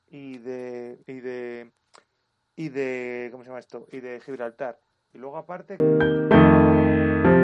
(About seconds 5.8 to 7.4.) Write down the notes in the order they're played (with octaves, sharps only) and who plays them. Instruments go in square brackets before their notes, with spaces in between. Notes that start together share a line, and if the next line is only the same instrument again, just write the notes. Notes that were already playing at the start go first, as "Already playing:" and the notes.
Already playing: [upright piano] C3 D#3 A#3
G6
F2 D#3 A3 G6
C3 F3 C4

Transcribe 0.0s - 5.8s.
y de y de y de ¿cómo se llama esto? y de Gibraltar. Y luego aparte